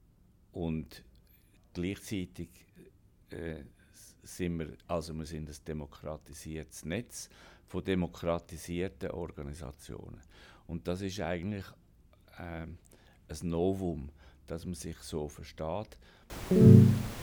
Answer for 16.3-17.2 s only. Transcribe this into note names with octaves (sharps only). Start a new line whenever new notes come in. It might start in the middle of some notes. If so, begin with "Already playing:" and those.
G#2 C3 F#3 A3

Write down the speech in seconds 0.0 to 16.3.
und gleichzeitig äh, sind wir, also wir sind ein demokratisiertes Netz von demokratisierten Organisationen. Und das ist eigentlich äh, ein Novum, dass man sich so versteht.